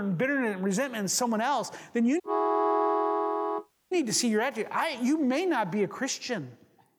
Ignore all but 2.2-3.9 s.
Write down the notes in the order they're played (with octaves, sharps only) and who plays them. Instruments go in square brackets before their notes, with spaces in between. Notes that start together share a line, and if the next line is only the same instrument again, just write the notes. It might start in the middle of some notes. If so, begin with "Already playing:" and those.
[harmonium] E4 F#4 G#4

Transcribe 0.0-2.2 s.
and bitterness and resentment in someone else, then you